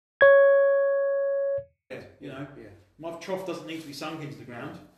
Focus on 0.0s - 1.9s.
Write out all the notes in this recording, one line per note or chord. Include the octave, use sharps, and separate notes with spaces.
C#5 G#6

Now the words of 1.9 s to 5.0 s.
ground. You know, Yeah. my trough doesn't need to be sunk into the ground.